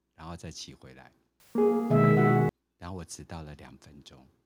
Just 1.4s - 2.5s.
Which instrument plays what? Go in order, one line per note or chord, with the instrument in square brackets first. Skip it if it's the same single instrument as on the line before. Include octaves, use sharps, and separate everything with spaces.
[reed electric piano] A#3 G#4
[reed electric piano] B2 G#3 [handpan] D#3 E5
[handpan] F#4 G#4 F#5